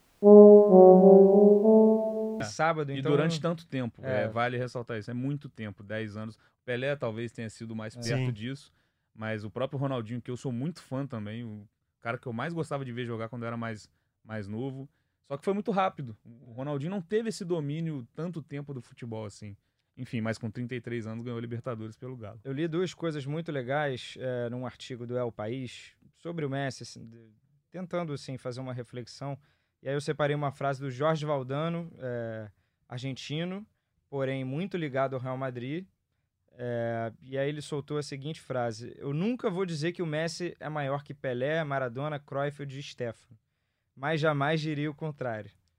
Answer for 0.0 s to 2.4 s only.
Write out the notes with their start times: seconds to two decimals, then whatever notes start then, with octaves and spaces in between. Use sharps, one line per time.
0.24 G#3
0.70 F#3
1.01 G3
1.32 G#3
1.63 A3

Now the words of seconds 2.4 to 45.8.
e sábado. E Então, durante tanto tempo, É. é, vale ressaltar isso. É muito tempo, 10 anos. O Pelé talvez tenha sido mais perto Sim. disso, mas o próprio Ronaldinho, que eu sou muito fã também, o cara que eu mais gostava de ver jogar quando eu era mais, mais novo. Só que foi muito rápido. O Ronaldinho não teve esse domínio tanto tempo do futebol assim. Enfim, mas com 33 anos ganhou Libertadores pelo Galo. Eu li duas coisas muito legais é, num artigo do El País sobre o Messi, assim, de- tentando assim, fazer uma reflexão. E aí eu separei uma frase do Jorge Valdano, é, argentino, porém muito ligado ao Real Madrid. É, e aí ele soltou a seguinte frase: Eu nunca vou dizer que o Messi é maior que Pelé, Maradona, Cruyff ou Di Stefano, mas jamais diria o contrário.